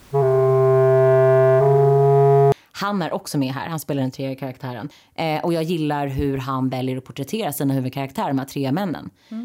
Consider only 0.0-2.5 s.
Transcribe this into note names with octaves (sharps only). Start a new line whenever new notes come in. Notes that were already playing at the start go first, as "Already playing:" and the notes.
C#3
C3
C#3